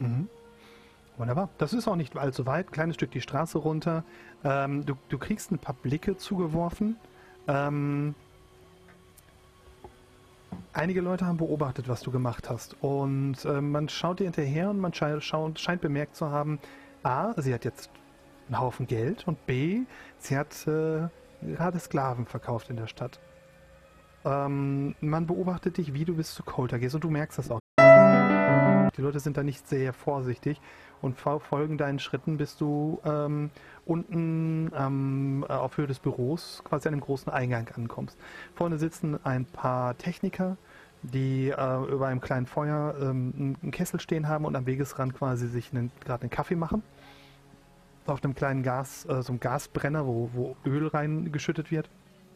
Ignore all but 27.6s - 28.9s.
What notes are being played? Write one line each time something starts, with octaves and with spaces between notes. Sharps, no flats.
C#3 E5
G3
B3
D4
C#3
G3